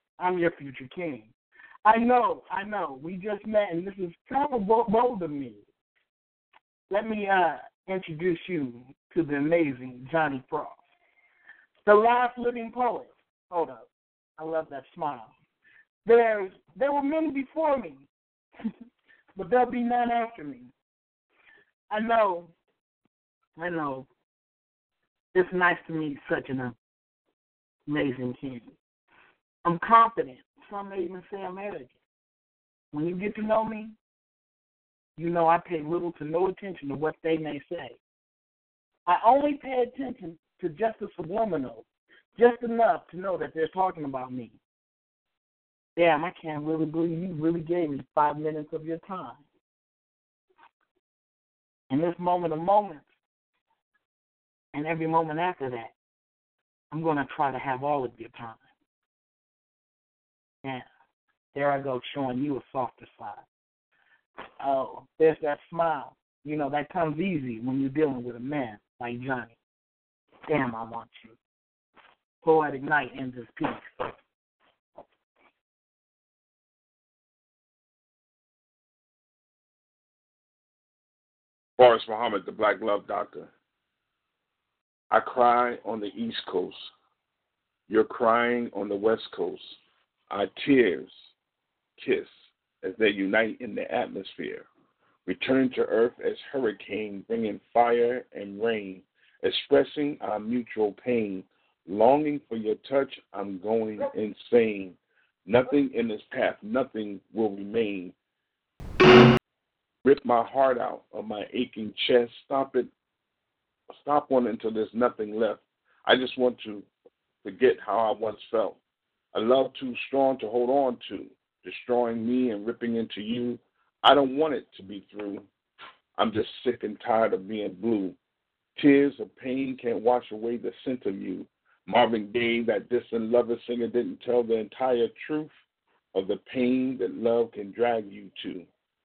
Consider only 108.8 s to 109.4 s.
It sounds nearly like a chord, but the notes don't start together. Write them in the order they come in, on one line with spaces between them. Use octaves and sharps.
F#4 D#3 A#3 C3